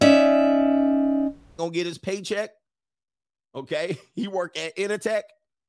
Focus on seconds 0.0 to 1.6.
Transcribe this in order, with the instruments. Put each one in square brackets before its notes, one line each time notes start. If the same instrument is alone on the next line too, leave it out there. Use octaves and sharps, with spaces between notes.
[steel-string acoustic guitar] C#4 D#4 D5 E5